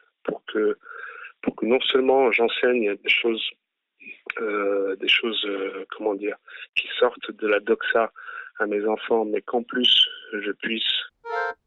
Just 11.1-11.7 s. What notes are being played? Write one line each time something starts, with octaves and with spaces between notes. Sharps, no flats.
A4 A#4 C5 F5